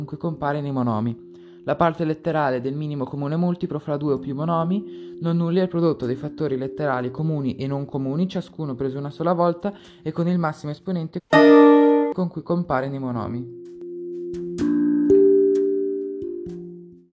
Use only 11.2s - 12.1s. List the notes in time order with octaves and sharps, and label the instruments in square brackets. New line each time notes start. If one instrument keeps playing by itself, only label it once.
[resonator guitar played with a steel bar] D4 D#5 [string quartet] A#4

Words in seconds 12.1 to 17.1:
con cui compare nei monomi.